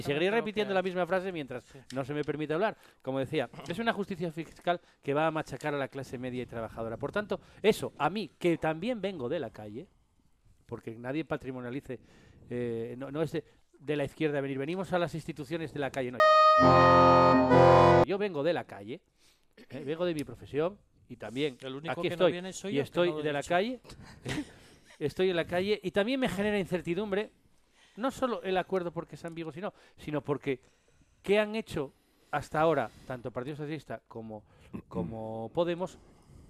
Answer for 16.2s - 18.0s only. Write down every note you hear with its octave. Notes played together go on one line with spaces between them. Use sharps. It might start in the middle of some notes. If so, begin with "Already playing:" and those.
Already playing: D#5
F2 C3 F3
F2 C3 F3 B4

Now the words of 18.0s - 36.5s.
yo vengo de la calle, eh, vengo de mi profesión y también aquí estoy y estoy de la calle, estoy en la calle y también me genera incertidumbre, no solo el acuerdo porque es ambiguo, sino, sino porque ¿qué han hecho hasta ahora tanto Partido Socialista como, como Podemos